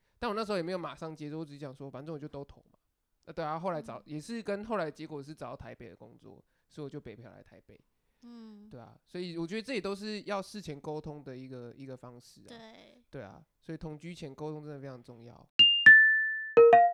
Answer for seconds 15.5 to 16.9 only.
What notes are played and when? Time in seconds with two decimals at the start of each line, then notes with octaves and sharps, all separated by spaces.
15.59 F7
15.86 A6
16.57 A#4
16.73 F5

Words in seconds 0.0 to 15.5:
但我那时候也没有马上接受，我只是讲说反正我就都投嘛。呃，对啊，后来嗯找、也是跟后来结果是找到台北的工作，所以我就北漂来台北。嗯，对啊，所以我觉得这也都是要事前沟通的一个一个方式啊。对，对啊，所以同居前沟通真的非常重要。